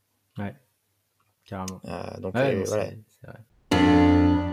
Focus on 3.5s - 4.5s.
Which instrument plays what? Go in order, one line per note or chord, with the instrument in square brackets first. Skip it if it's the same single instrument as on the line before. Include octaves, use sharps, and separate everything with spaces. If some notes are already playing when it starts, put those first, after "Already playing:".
[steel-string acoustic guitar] F2 D4